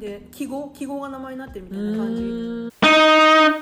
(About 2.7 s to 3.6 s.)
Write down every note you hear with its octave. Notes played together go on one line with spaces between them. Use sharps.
D#4